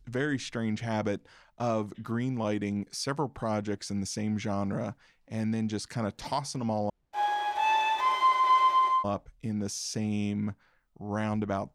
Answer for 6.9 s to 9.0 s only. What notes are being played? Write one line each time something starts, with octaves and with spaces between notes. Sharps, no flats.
G#5
A5
C6
C6